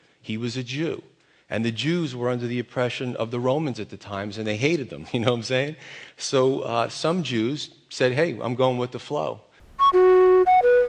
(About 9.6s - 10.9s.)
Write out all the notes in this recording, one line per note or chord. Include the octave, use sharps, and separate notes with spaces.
C#6
F#4
F#5
B4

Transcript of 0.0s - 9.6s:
He was a Jew. And the Jews were under the oppression of the Romans at the times, and they hated them. You know what I'm saying? So uh, some Jews said, hey, I'm going with the flow.